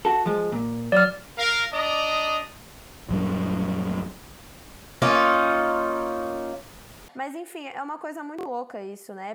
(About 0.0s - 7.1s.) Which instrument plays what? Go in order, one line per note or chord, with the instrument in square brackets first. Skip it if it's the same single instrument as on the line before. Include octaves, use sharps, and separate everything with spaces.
[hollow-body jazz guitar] F#4 A4
F3 G#3
A#2
[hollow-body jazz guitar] F#3 [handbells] D5 F6
[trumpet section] A#4 F5
D4 D5 D#5 A#5 D#6
[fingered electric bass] A#1 F#2 G3
[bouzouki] A#3 C#4 D#4 F4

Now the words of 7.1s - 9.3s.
Mas enfim, é uma coisa muito louca isso, né?